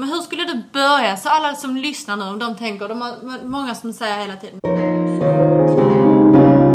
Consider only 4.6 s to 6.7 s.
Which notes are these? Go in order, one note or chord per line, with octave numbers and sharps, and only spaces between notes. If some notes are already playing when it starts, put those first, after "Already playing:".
F3 A#3 D#4 A#4 C#5
C3 D#3 A#3 F4 A#4 C#5
C5
G#4
D#2 C#3 G#3 C4 G4
D#4
C#3 G3 A#3 C#4 F4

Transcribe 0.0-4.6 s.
Men hur skulle du börja? Så alla som lyssnar nu, om de tänker, de har många som säger hela tiden,